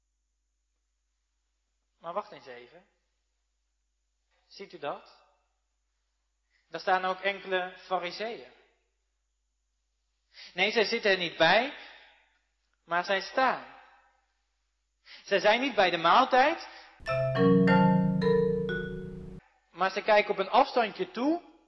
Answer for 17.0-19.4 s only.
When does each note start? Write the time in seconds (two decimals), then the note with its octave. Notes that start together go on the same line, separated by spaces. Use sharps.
17.06 C3 E5 A6
17.35 E3 F#3 C#4 A#4
17.68 D#3 F#3 C5 A5 F6
18.22 A4 A#4 B5
18.69 F#4